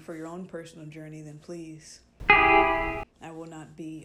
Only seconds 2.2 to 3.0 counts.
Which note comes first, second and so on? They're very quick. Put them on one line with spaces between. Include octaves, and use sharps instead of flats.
G#4 G4 E4